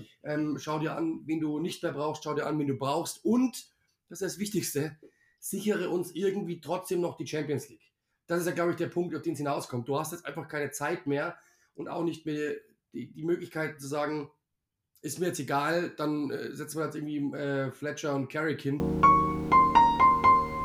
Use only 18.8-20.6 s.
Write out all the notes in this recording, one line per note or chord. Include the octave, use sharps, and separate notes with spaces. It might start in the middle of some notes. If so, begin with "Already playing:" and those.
Already playing: D#2 D#3 F#3 A#3 C#4
C#6
C6
A#5
C6
C6